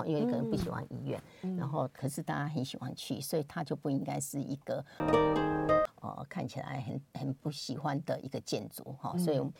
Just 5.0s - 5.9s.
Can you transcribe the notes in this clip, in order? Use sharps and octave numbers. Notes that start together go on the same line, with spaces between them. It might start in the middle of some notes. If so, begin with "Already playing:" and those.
Already playing: D#2 D#3 G3 C4
D#5
A#4 D5
G#4 C5
C5 D#5